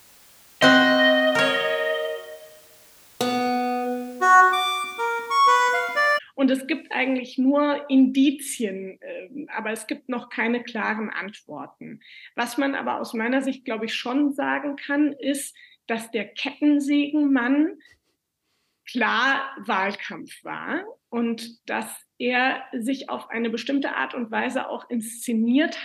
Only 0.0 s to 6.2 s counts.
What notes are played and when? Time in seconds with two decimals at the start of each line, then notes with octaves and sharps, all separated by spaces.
0.62 C4 F#4 D#5
1.35 A#4 C#5
3.21 B3
4.21 F#4
4.52 D6
4.98 A#4
5.30 C#6
5.47 B4
5.74 F5
5.96 D5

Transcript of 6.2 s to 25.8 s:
Und es gibt eigentlich nur Indizien, ähm, aber es gibt noch keine klaren Antworten. Was man aber aus meiner Sicht, glaube ich, schon sagen kann, ist, dass der Kettensägenmann klar Wahlkampf war und dass er sich auf eine bestimmte Art und Weise auch inszeniert